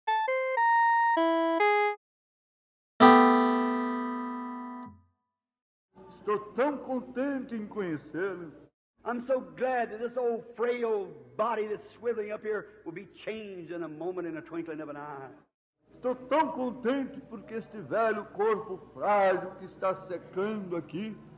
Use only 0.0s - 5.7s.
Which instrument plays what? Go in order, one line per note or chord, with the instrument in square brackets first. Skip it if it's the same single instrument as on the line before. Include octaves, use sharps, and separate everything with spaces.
[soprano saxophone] A5
C5
A#5
E4
G#4
[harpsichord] A3 B3 G4